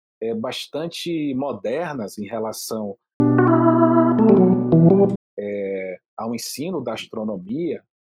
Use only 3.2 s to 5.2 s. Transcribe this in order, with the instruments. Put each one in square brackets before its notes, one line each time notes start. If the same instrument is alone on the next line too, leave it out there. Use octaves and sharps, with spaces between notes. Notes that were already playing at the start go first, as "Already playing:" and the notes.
Already playing: [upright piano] B2 D4 G4
[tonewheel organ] F#4
E4
A3
G3
F#3
E3
G3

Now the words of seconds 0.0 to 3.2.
é, bastante modernas em relação